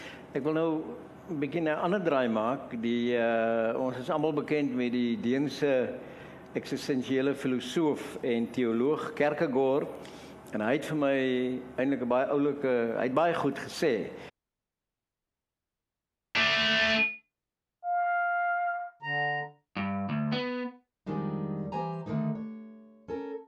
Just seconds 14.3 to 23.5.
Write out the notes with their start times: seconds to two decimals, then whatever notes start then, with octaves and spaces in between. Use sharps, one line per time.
16.36 A3 D4
17.84 F5
19.03 D3 A#5
19.76 G2
20.09 D2
20.32 B3
21.06 F2 D#3 G3 G#3 D4 D#4
21.72 E3 G4 C5 G#5 A#5
22.06 D3 D#3 A3 A#3 D#4
22.35 C#5
23.08 C#4 A4 A#4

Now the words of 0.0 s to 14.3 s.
Ek wil nou begin 'n ander draai maak. Die uh, ons is almal bekend met die Deense eksistensiële filosoof en teoloog Kierkegaard. En hy het vir my eintlik 'n baie oulike, hy het baie goed gesê.